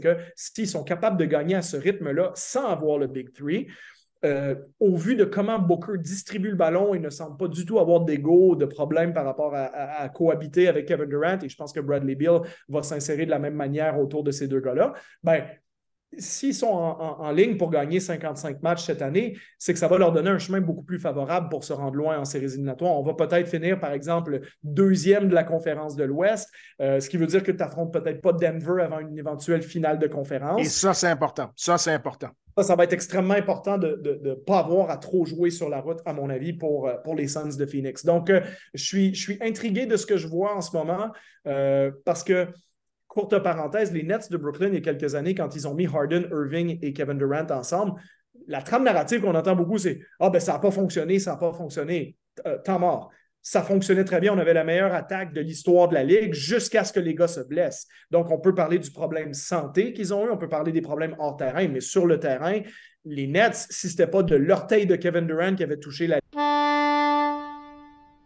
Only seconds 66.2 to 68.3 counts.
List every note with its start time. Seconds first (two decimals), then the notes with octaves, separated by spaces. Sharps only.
66.36 D4